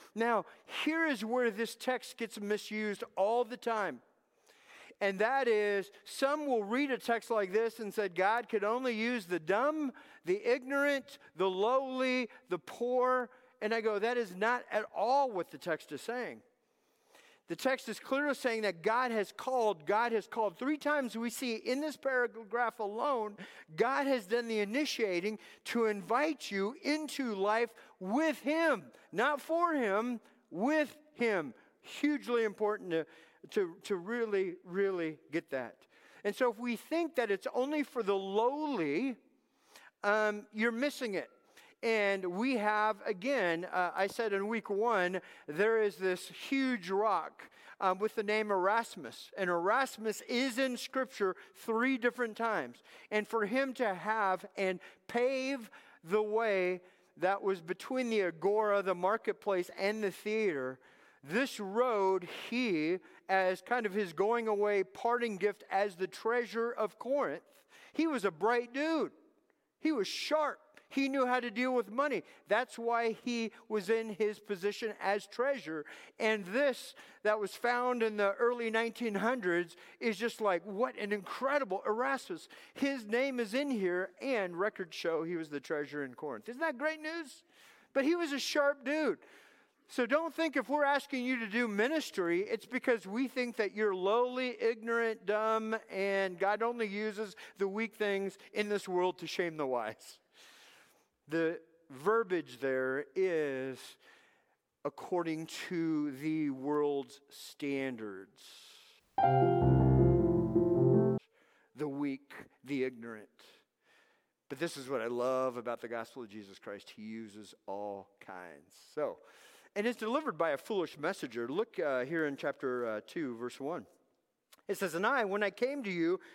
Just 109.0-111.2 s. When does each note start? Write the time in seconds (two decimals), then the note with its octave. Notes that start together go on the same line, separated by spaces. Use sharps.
109.18 G5
109.23 C3 F5
109.42 F3
109.61 C2
109.80 C2
109.99 F3
110.18 A2
110.37 A2
110.55 F3
110.75 C3
110.93 A3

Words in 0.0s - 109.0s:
Now, here is where this text gets misused all the time and that is some will read a text like this and said God could only use the dumb, the ignorant, the lowly, the poor. And I go, that is not at all what the text is saying. The text is clearly saying that God has called, God has called. Three times we see in this paragraph alone, God has done the initiating to invite you into life with Him, not for Him, with Him. Hugely important to to, to really, really get that. And so if we think that it's only for the lowly, um, you're missing it. And we have, again, uh, I said in week one, there is this huge rock um, with the name Erastus. And Erastus is in Scripture three different times. And for him to have and pave the way that was between the agora, the marketplace, and the theater, this road he, as kind of his going away parting gift as the treasure of Corinth, he was a bright dude. He was sharp. He knew how to deal with money. That's why he was in his position as treasurer. And this that was found in the early 1900s is just like, what an incredible Erastus. His name is in here, and records show he was the treasurer in Corinth. Isn't that great news? But he was a sharp dude. So don't think if we're asking you to do ministry, it's because we think that you're lowly, ignorant, dumb, and God only uses the weak things in this world to shame the wise. The verbiage there is according to the world's standards